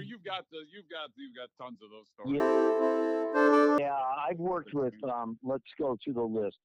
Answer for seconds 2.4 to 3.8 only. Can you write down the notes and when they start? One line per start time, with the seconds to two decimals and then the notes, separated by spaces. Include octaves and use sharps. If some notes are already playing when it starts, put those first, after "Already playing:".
Already playing: C4 E4 G4 A4
2.79 C4 E4 A4
3.34 D4 A4 C5
3.52 A4 D5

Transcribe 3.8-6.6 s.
Yeah, I've worked with. Um, let's go to the list.